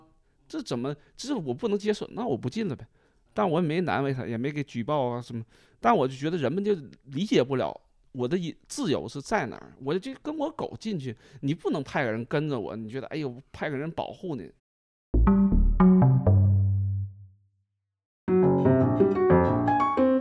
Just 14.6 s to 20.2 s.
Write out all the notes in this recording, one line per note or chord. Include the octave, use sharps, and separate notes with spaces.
A1
G3
D1
F#3
C3
G2
F#3
F#1
C3
A#1
G3
F#4
F2
A#1
G#5
C#6
C4